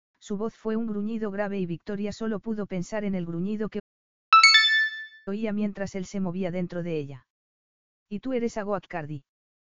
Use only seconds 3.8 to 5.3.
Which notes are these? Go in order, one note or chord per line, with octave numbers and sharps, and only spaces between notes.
E6
C#7
A6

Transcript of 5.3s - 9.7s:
oía mientras él se movía dentro de ella. Y tú eres Aguacardi.